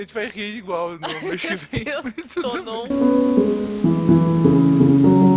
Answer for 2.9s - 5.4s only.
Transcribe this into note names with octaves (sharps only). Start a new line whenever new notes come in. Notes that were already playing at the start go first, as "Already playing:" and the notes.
Already playing: B3 C#4
B3
G#3
E3
E3
C#3
C#3
F#3
F#3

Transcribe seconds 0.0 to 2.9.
a gente vai rir igual no mês que vem. Deus.